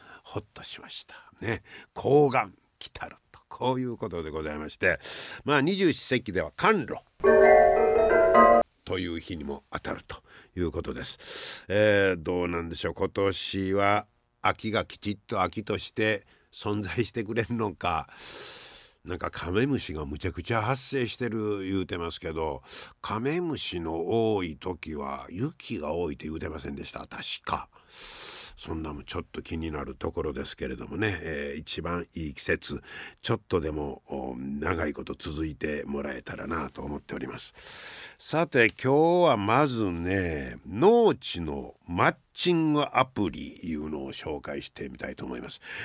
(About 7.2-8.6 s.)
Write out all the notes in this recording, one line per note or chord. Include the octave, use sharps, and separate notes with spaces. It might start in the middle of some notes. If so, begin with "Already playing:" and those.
G4 A4 C#5 D#5
C#5 D#5 F5 F#5
A4 A#4
A#4 E5
F#4 B4 C#5
A#4 C5 D5 F5 C6 D#6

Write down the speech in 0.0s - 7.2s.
ほっとしました。ね。抗がん来たると。こういうことでございまして。まあ二十四節気では甘露。